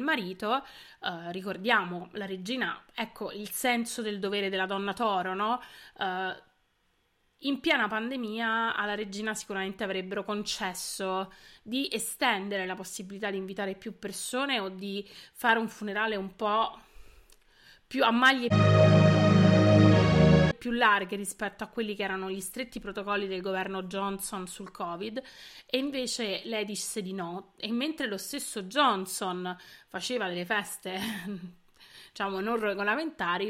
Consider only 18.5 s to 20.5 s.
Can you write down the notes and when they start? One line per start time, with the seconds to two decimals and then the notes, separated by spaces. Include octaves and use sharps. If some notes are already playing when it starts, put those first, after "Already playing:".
Already playing: G#2 D#3 F#3 D#5
18.74 D#5
19.88 D#2 D#3 F#3 C#5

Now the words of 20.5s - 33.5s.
più larghe rispetto a quelli che erano gli stretti protocolli del governo Johnson sul Covid. E invece lei disse di no. E mentre lo stesso Johnson faceva delle feste diciamo, non regolamentari,